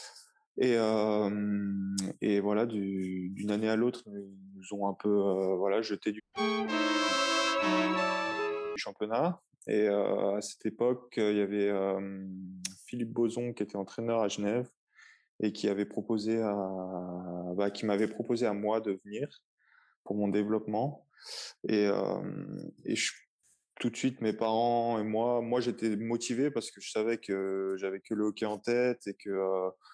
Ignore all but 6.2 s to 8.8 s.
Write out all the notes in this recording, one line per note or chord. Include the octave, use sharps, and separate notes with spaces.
A3 G#4 G5 C#6
D#4 E4 C5 C#5 E6
C#4
F#3 A3 D#4
D5 A5
G#4